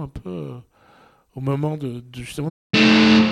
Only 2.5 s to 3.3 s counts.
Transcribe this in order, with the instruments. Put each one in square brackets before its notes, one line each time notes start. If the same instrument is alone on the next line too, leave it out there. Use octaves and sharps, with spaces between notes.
[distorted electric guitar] A3 D#4